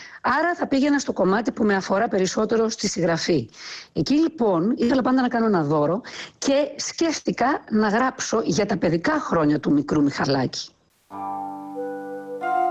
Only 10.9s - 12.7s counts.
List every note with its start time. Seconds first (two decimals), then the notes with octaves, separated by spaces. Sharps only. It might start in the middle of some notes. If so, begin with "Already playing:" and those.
11.10 G2 D3 G3
11.76 B4
12.41 F4 D#5 F5 F#5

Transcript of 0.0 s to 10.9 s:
Άρα θα πήγαινα στο κομμάτι που με αφορά περισσότερο στη συγγραφή. Εκεί λοιπόν ήθελα πάντα να κάνω ένα δώρο και σκέφτηκα να γράψω για τα παιδικά χρόνια του μικρού Μιχαλάκη.